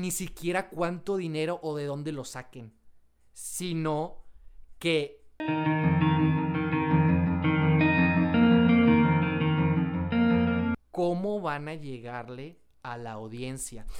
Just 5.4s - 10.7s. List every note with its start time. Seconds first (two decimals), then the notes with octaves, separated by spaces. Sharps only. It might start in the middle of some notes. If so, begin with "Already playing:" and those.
Already playing: D#4
5.48 D#3
5.66 D#3
5.84 F2
6.02 D#3
6.20 D#3
6.38 F2
6.55 D#3
6.73 D#3
6.91 F2
7.09 F2
7.27 F2
7.44 D#3
7.62 F2
7.81 D#4
7.98 F2
8.16 F2
8.34 A#3
8.51 F2
8.69 A#3
8.88 D#3
9.05 F2
9.23 D#3
9.41 D#3
9.58 F2
9.77 F2
9.95 F2
10.12 A#3
10.31 F2
10.47 A#3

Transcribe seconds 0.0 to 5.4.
ni siquiera cuánto dinero o de dónde lo saquen, sino que